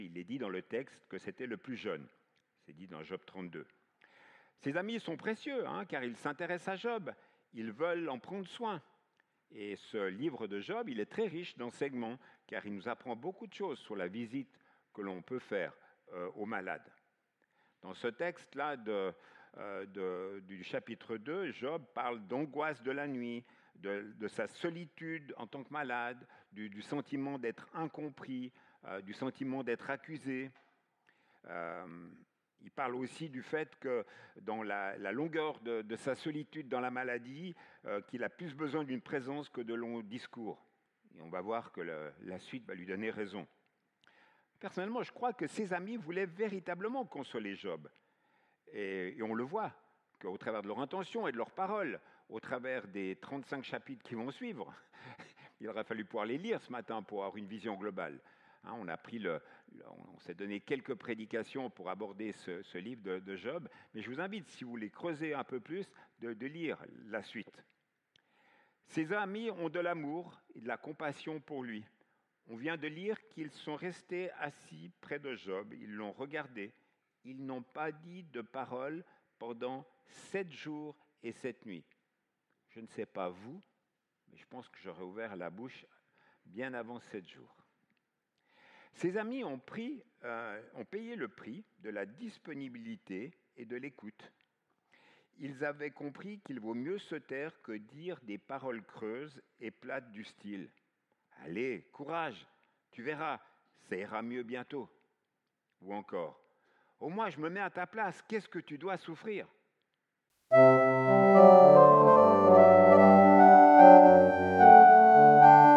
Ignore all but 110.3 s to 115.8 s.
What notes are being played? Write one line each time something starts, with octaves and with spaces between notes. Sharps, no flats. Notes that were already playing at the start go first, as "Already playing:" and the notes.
C3 E5
C3
G3
F#3 D5
D3
C5
A3
C5
G2 D5
F#3
D5
E5
G2
D5
G3 E5
D4
F#5
D4
F#3 G5
F#2
F#2
A3 F#5
A3
D3
D4 G5